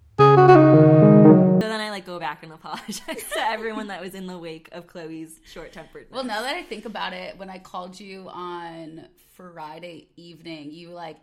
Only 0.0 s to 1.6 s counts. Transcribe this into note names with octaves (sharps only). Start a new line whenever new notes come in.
C#3 G#4
F#4
F#4
D#4
D#3
G#3
D#3
F#3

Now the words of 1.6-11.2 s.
then I like go back and apologize to everyone that was in the wake of Chloe's short tempered. Well, now that I think about it, when I called you on Friday evening, you like